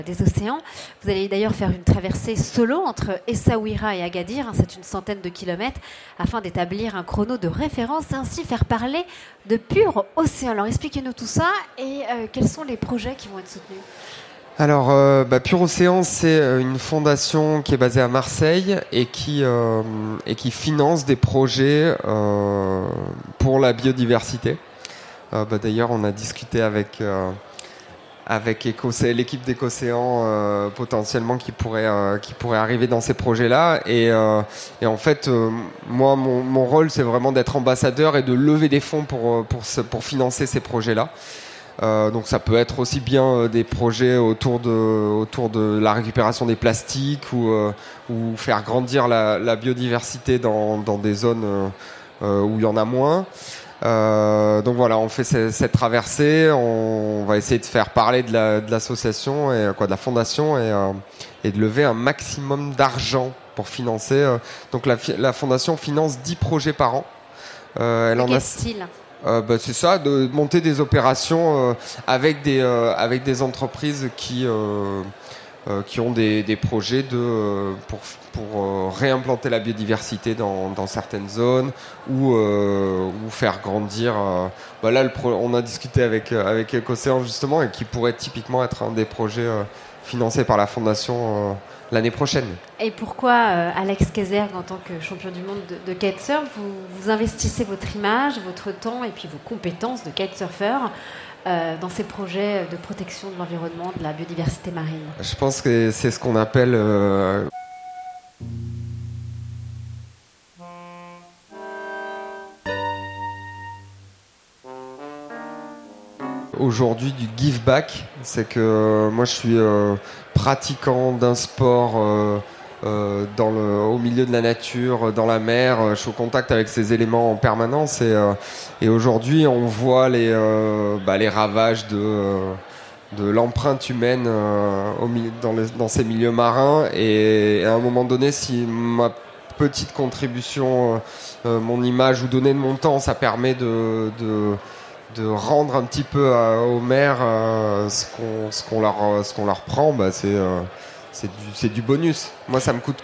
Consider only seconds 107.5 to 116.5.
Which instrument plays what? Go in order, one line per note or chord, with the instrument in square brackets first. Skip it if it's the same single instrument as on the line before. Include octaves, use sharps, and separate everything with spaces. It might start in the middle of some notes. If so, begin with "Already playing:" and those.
[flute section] F#5
[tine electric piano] F2 A#2
[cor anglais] F3
[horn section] G3 D#4 G5 [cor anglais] A3
[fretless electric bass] G2 [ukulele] B4 D5 [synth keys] A#5
[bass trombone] C3
D3
[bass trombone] D#3 [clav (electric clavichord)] A#3 [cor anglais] D4
[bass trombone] G#2
[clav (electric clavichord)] C#3 F#4 [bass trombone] G#3 [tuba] C4 [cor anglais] D4